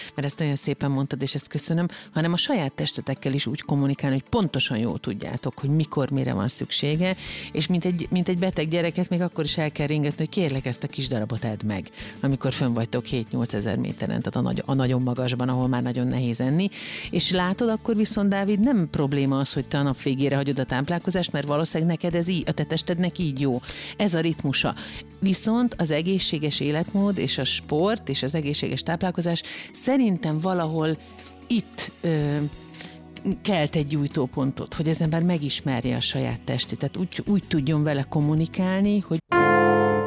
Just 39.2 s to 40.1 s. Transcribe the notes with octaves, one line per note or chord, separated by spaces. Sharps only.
G#2 D3 F4